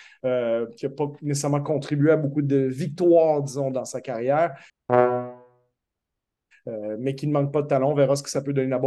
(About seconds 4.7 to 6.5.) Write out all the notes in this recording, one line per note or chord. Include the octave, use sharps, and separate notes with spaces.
B2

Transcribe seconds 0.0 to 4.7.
euh, qui n'a pas nécessairement contribué à beaucoup de victoires, disons, dans sa carrière,